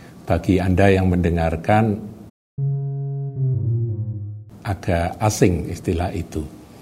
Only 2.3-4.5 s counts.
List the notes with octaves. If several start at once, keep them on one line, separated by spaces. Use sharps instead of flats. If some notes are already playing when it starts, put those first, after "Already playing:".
C#3
C3
G#2
A#2
G#2